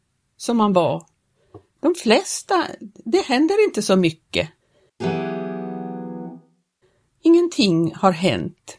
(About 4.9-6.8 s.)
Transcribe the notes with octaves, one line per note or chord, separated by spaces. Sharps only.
E3 F#3 B3 G4 G#4